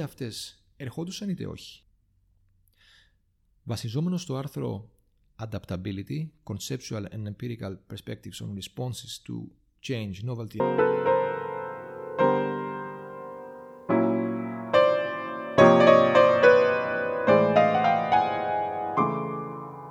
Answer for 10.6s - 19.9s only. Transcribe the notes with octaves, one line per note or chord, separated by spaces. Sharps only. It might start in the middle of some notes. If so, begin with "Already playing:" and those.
Already playing: C#3 F#3 B3 A#4 C5
A4 B4
A#4 C5
D3 G3 B3 A#4 C5
A#2 F#3 A#3 C#4 E4
C5 D5
C3 F3 A#3 C#5 D#5
D5
C#5 D#5
C5 D5
B4 C#5
A2 E3 G#3 C5 D5
D#5 F5
F#5
F5 G5
F#5 G#5
C#3 E3 A3 C6 D6